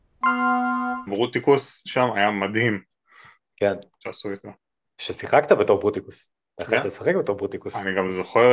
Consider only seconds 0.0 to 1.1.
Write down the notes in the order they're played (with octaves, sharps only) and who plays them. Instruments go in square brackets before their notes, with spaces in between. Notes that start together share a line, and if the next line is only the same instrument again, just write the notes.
[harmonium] B3 [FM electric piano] C6 F6